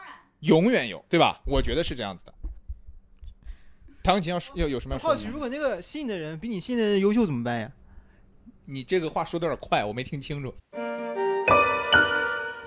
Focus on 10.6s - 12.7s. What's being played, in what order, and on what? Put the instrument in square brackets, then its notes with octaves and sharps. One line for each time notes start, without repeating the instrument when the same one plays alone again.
[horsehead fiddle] A#3 D5
G4 A#5
[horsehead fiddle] A#4 [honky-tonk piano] B4 D5 [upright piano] D6 D#7
[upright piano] F6 F#6 F#7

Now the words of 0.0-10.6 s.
永远有，对吧？我觉得是这样子的。唐琴要要有什么要说的？好奇，如果那个吸引的人比你现在的优秀怎么办呀？你这个话说的有点快，我没听清楚。